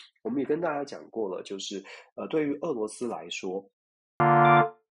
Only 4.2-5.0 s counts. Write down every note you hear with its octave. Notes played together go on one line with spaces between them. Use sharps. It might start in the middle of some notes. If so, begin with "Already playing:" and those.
Already playing: D3 A#3 F4
D6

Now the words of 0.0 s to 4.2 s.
我们也跟大家讲过了，就是呃，对于俄罗斯来说。